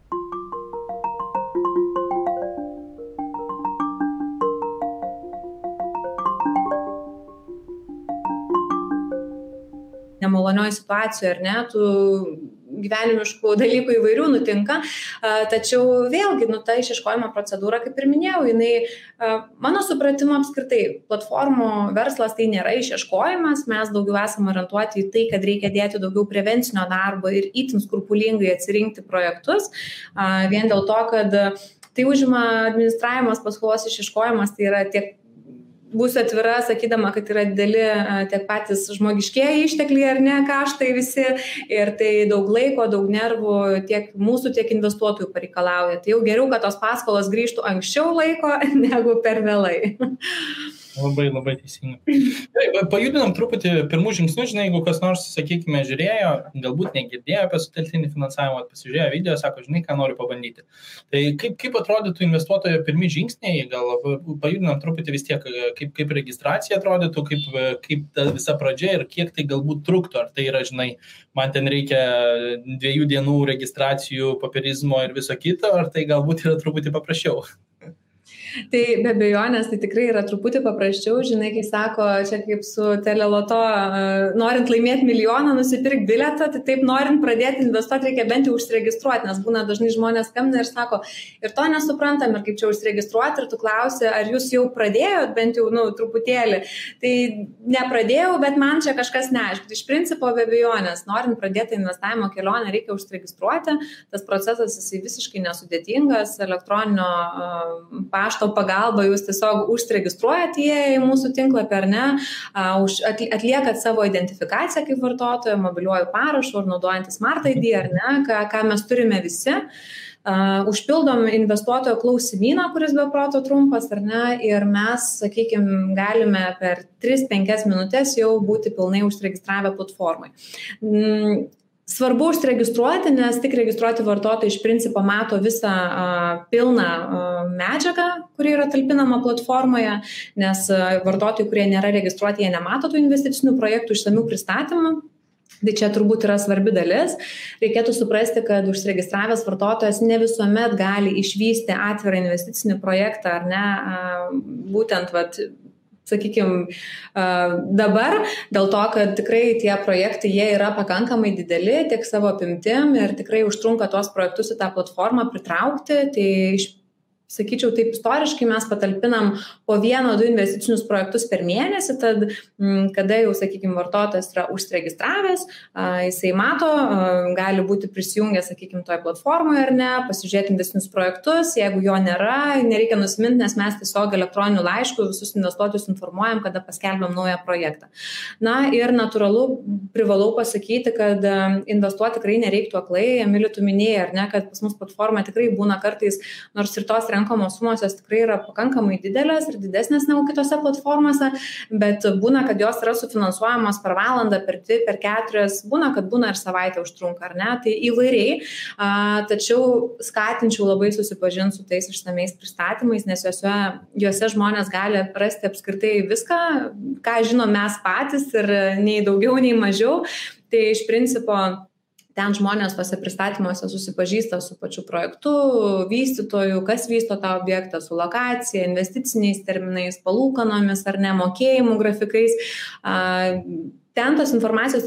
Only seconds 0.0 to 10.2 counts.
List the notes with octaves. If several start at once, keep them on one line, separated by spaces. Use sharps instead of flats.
F4 C6
F4 D6
A#4 C6
A#4 A#5
A#4 F5
A#5
A#4
C6
C5 A#5
F4
C6
F4
C5 C6
F4 G5
F5
C5
D5
D4
D4
A#4
D4 G5
A#4 A#5
C6
D4
A#5
D4 D6
D4
D4
A#4 C6
A#4 A#5
D4 F5
C5 F5
F4
F5
F4
F4 F5
F4 F5
A#5
C5
D6
G4 C6
A#5
D4
G5
G4
D5
G4
D4
G4
F4
F4
D4
D4 F5
D4 A#5
F4 C6
D4 D6
D4
C5
D4
C5
D4
C5